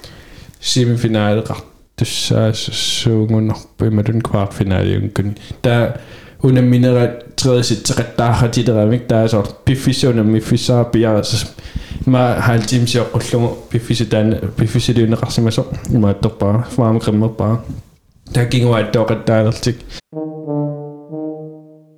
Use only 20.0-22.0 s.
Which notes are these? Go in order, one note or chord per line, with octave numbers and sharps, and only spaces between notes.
D#3
D3
D#3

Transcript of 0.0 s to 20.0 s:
semifinaali qartussaa suungunarpu imalun kvartfinaali ta taa unaminera sit teqattaarratiteramik taasor piffissuuna miffissaa piaras ma haltimsiоққуллугу пиффиситаана пиффисилиунеқарсимасо имаатторпаа фаамикриммерпаа такингуаттоқаттаалертик